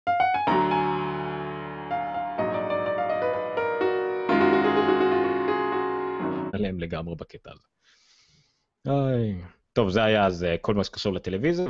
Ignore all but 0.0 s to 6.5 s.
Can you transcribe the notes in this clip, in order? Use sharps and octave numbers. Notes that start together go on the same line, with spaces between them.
F5
F#5
G#5
D2 D3 F#3 A#5
G#5
F5
F5
A#1 G#2 F#3 D#5
D5
D5
D5
F5
D#5
B4
B4
A#4
F#4
F#2 D#3 G#3 F4
F#4
F#4
G#4
G#4
F#4
F#4
F4
F#4
G#4
F#4
G#1 F#2 D#3 F#3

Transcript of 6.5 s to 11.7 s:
עליהם לגמרי בקטע הזה. אוי. טוב, זה היה אז אה, כל מה שקשור לטלוויזיה,